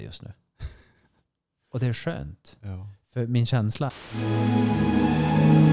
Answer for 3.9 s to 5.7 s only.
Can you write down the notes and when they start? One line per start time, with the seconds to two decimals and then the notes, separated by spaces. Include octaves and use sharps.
4.09 A2 G#3 B3 G#5
4.68 D#2 D#3 G#3 B3 G#5
4.97 A5
5.25 G#2 D#3 A3 C#4 G#5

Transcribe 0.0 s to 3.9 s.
just nu. Och det är skönt. Ja. För min känsla